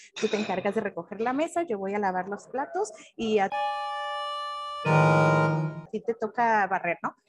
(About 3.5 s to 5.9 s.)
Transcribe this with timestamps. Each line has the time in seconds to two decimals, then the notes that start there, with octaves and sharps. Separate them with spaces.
3.52 D5 G#5
4.85 A2 D#3 F3 G#3 A#4 B4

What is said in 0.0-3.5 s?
tú te encargas de recoger la mesa, yo voy a lavar los platos y a